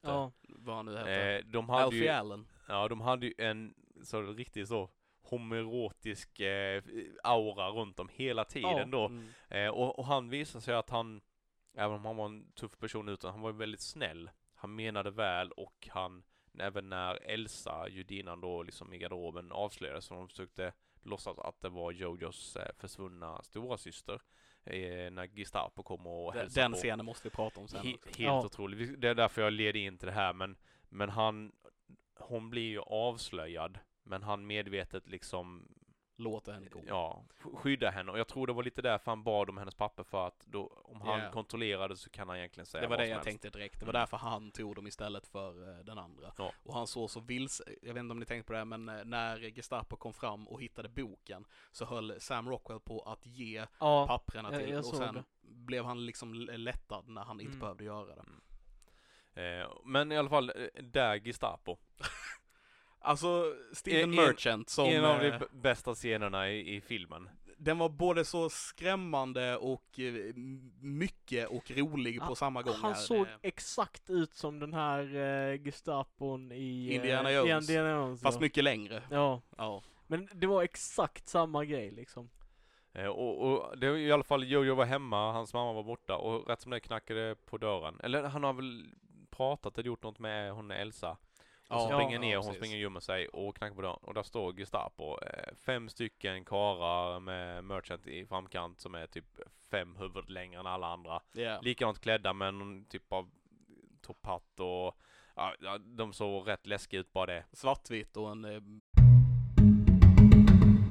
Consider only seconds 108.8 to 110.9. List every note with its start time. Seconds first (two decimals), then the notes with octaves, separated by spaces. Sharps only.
108.97 B2
109.58 G#2
109.87 F#2
110.02 F#2
110.17 G#2
110.32 G#2
110.47 F#2
110.62 G#2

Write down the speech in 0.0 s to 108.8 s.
Ja, Vad han nu heter. Eh, de hade Alfie ju, Allen. ja de hade ju en så riktigt så homoerotisk eh, aura runt dem hela tiden Ja. då. Mm. Eh, och, och han visade sig att han, även om han var en tuff person utan han var väldigt snäll. han menade väl och han, även när Elsa, judinnan då liksom i garderoben avslöjades, så de försökte låtsas att det var Jojos eh, försvunna stora syster eh, när Gestapo kommer och Den, hälsar den på. scenen måste vi prata om sen. He- helt Ja. otroligt. Det är därför jag leder in till det här, men, men han, hon blir ju avslöjad, men han medvetet liksom Låter henne gå. ja, sk- skydda henne och jag tror det var lite därför han bad om hennes papper för att då, om han Ja. kontrollerade så kan han egentligen säga Det var vad det som jag helst. tänkte direkt. Det var Mm. därför han tog dem istället för eh, den andra. Ja. Och han såg så vilse, jag vet inte om ni tänkte på det, men eh, när Gestapo kom fram och hittade boken så höll Sam Rockwell på att ge Ja, papprena jag- till jag och såg sen det. blev han liksom lättad när han inte Mm. behövde göra det. Eh, men i alla fall, eh, där Gestapo. Alltså, Steven En- Merchant som... en av de eh, bästa scenerna i, i filmen. Den var både så skrämmande och eh, mycket och rolig på Han- samma gång. han här. såg Det- exakt ut som den här uh, Gestapon i eh, Indiana i Jones. Indiana Jones Fast ja. mycket längre. Ja, Ja. men det var exakt samma grej liksom. Eh, och, och det var i alla fall, Jojo var hemma, hans mamma var borta och rätt som det knackade på dörren. Eller han har väl pratat eller gjort något med hon Elsa. Och så Ja, springer ja, ner, hon precis. springer och gömmer sig och knackar på dörren. Och där står Gestapo. Eh, fem stycken karar med Merchant i framkant som är typ fem huvud längre än alla andra. Ja. Likadant klädda med någon typ av topphatt och ja, ja, de såg rätt läskiga ut bara det. Svartvitt och en eh,